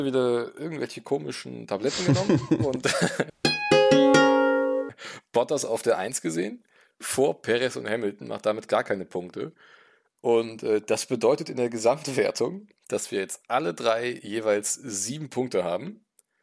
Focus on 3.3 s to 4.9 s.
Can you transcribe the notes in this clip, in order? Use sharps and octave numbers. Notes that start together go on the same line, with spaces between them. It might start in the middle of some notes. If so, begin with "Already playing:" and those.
G#5
G#4 C5
C#4
A#4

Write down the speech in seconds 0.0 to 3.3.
wieder irgendwelche komischen Tabletten genommen und